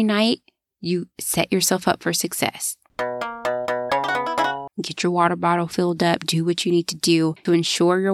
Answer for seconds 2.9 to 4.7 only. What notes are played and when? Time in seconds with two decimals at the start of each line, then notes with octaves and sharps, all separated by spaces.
2.99 B2
3.21 A#3
3.45 B2
3.68 B2
3.92 C#3 C#5
4.04 G4
4.08 F#4
4.15 B3
4.26 E4
4.38 C#3 E4
4.44 F#4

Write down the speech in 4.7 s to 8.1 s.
Get your water bottle filled up, do what you need to do to ensure your